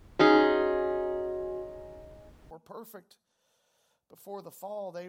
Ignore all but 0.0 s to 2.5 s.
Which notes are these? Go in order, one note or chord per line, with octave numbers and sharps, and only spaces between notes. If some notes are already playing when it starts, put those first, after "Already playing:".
C#4 D#4 F#4 G#4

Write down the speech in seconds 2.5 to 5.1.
were perfect before the fall. They